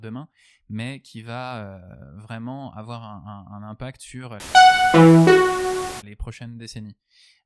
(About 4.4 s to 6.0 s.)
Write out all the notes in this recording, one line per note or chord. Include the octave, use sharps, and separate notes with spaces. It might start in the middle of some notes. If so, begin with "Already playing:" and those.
F#5
E3
F#4